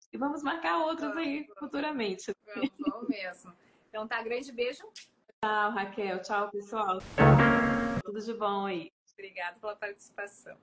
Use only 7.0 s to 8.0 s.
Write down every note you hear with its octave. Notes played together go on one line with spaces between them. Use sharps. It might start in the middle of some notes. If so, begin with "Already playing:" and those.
C#2 D#3 A3 C#4 A4 C#5
A#3 C4 C#4 A#4 C5 F5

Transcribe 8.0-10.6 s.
Tudo de bom aí. Obrigada pela participação.